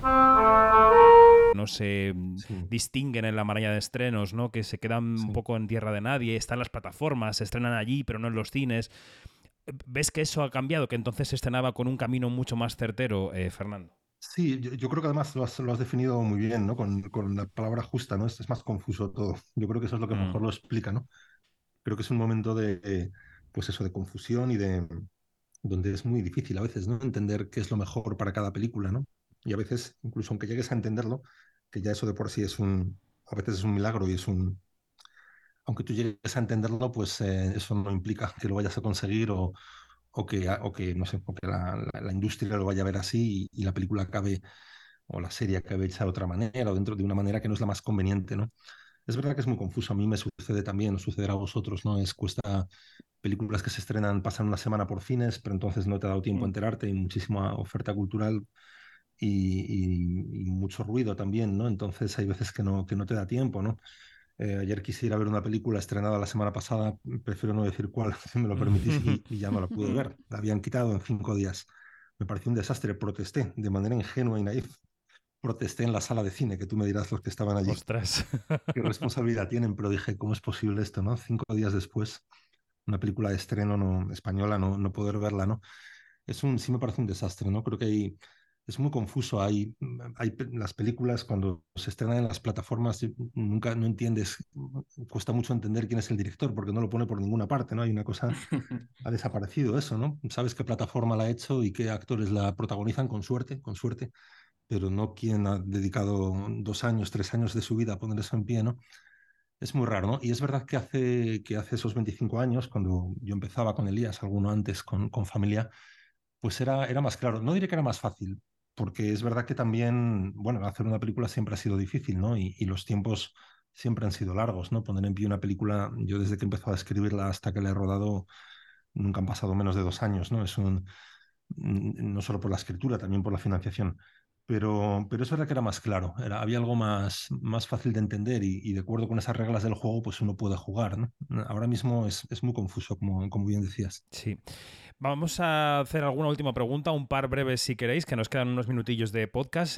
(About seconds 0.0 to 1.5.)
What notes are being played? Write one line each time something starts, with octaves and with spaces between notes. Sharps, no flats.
C4
A3
A3
A#4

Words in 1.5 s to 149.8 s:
no se distinguen en la maraña de estrenos, ¿no? Que se quedan un poco en tierra de nadie, están las plataformas, se estrenan allí, pero no en los cines. ¿Ves que eso ha cambiado? Que entonces se estrenaba con un camino mucho más certero, eh, Fernando. Sí, yo, creo que además lo has, definido muy bien, ¿no? Con, la palabra justa, ¿no? Es, más confuso todo. Yo creo que eso es lo que mm. mejor lo explica, ¿no? Creo que es un momento de, pues eso, de confusión y de donde es muy difícil a veces, ¿no? Entender qué es lo mejor para cada película, ¿no? Y a veces, incluso aunque llegues a entenderlo, que ya eso de por sí es un, a veces es un milagro y es un, aunque tú llegues a entenderlo, pues eh, eso no implica que lo vayas a conseguir o, o que, o que no sé, que la, industria lo vaya a ver así y, la película acabe, o la serie acabe hecha de otra manera, o dentro de una manera que no es la más conveniente, ¿no? Es verdad que es muy confuso, a mí me sucede también, sucederá a vosotros, ¿no? Es cuesta películas que se estrenan, pasan una semana por fines, pero entonces no te ha dado tiempo a mm. enterarte, y muchísima oferta cultural y, y, mucho ruido también, ¿no? Entonces hay veces que no, que no te da tiempo, ¿no? Eh, ayer quisiera ver una película estrenada la semana pasada, prefiero no decir cuál, si me lo permitís, y, ya no la pude ver. La habían quitado en cinco días. Me pareció un desastre. Protesté de manera ingenua y naif. Protesté en la sala de cine, que tú me dirás los que estaban allí. Ostras. Qué responsabilidad tienen, pero dije, ¿cómo es posible esto, no? Cinco días después, una película de estreno no, española, no, no poder verla, ¿no? Es un, sí me parece un desastre, ¿no? Creo que hay es muy confuso. Hay, hay las películas cuando se estrenan en las plataformas, nunca no entiendes, cuesta mucho entender quién es el director porque no lo pone por ninguna parte, ¿no? Hay una cosa, ha desaparecido eso, ¿no? Sabes qué plataforma la ha hecho y qué actores la protagonizan con suerte, con suerte, pero no quién ha dedicado dos años, tres años de su vida a poner eso en pie, ¿no? Es muy raro, ¿no? Y es verdad que hace, que hace esos 25 años, cuando yo empezaba con Elías, alguno antes con, con familia, pues era, era más claro. No diré que era más fácil, porque es verdad que también, bueno, hacer una película siempre ha sido difícil, ¿no? Y, los tiempos siempre han sido largos, ¿no? Poner en pie una película, yo desde que he empezado a escribirla hasta que la he rodado, nunca han pasado menos de dos años, ¿no? Es un, no solo por la escritura, también por la financiación. Pero, pero eso era que era más claro, era, había algo más, más fácil de entender y, de acuerdo con esas reglas del juego, pues uno puede jugar. ¿no? Ahora mismo es, es, muy confuso, como, como bien decías. Sí. Vamos a hacer alguna última pregunta, un par breves si queréis, que nos quedan unos minutillos de podcast.